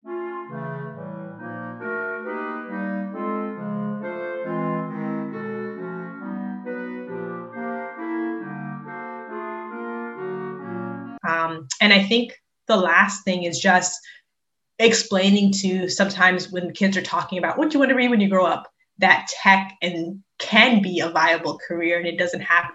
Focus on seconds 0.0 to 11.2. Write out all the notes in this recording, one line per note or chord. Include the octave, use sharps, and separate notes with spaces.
A3 C#4 F4
C#3 E3 A3
A2 E3 G3
A#2 F3 A#3 D#4
A3 D4 F#4 A#4
A#3 D#4 G4 B4
G3 A#3 D#4
G#3 C4 F4 A4
C#3 F3 G#3
A3 D4 F4 A4 C5
E3 G#3 C4 F4
D#3 G#3 C4 E4
B2 G#3 C#4 F#4 A4
F3 A3 C#4 F#4
G3 B3 D#4
F#3 B3 D#4 F#4 B4
A#2 F3 A#3 D4 G4
A#3 D4 G4 C5
A#3 C#4 E4 A4
D3 G3 A#3 D#4
A#3 D4 F#4 A4 C5
A3 D4 F4 G#4
A#3 D4 F4 A#4
D3 F#3 A#3 D#4 F#4
A#2 F#3 A#3 C#4
A#3 C#4